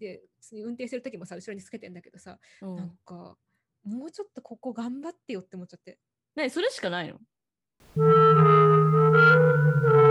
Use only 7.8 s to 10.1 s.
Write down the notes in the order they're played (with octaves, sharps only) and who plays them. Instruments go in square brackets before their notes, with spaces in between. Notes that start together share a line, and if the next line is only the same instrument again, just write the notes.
[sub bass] D#3 [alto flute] A4
[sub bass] E3
D#3
[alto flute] G#4
A4
A#4
B4
[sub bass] D3
C#3
[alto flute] A#4
A4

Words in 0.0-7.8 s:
で運転してる時もさ後ろにつけてんだけどさ、うん。なんかもうちょっとここ頑張ってよって思っちゃって。ねそれしかないの？